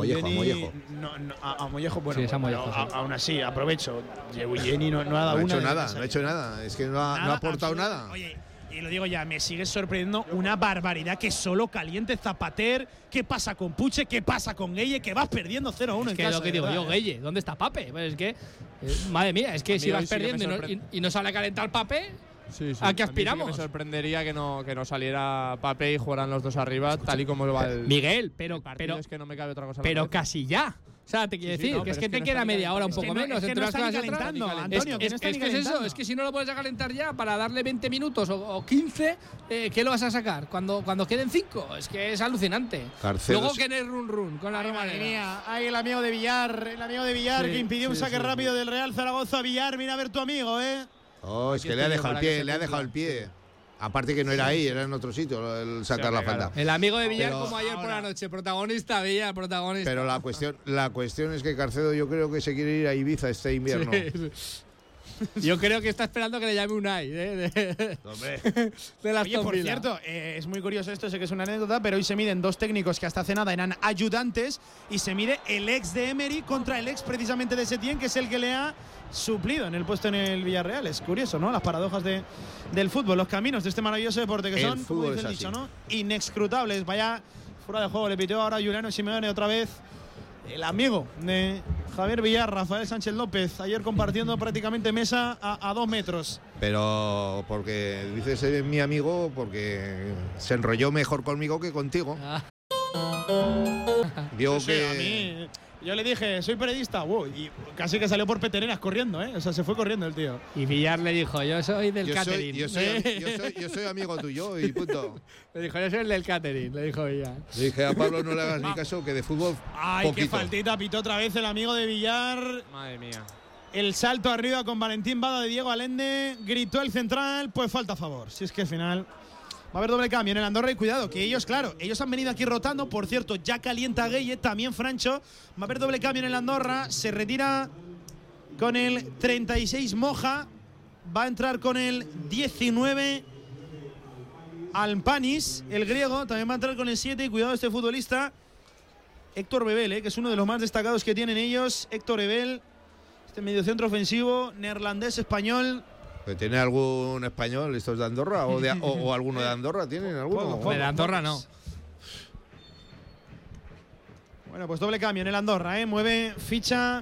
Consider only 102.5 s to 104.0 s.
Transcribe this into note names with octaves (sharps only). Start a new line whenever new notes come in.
C5
E3
D#6
G3
D2
G#5
A#3